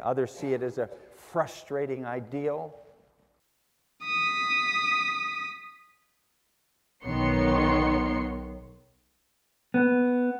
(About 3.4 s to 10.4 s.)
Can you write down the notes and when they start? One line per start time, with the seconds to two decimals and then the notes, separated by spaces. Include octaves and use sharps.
4.04 D#6 B6
7.04 B1 D#3 B3 C#5 C6 C#7
9.74 B3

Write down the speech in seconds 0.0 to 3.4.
Others see it as a frustrating ideal,